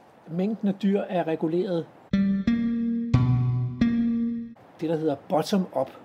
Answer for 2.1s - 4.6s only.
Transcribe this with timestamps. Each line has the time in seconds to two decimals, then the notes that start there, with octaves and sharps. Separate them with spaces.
2.13 G3
2.47 A#3
3.14 B2
3.81 A#3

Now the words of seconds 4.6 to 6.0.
det, der hedder bottom-up.